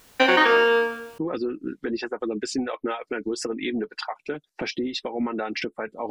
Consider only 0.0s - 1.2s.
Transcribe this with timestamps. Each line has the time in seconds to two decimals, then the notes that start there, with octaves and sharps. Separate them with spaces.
0.20 C4
0.28 F#3
0.37 D#4
0.45 A#3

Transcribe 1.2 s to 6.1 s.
du, also wenn ich das einfach so ein bisschen auf einer, auf einer größeren Ebene betrachte, verstehe ich, warum man da ein Stück weit auch